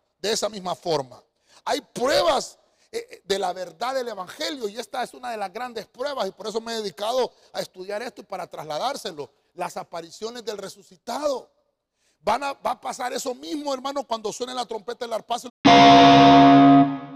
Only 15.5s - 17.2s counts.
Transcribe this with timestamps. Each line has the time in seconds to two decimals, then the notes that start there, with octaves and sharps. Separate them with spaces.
15.66 C#4 B4 F5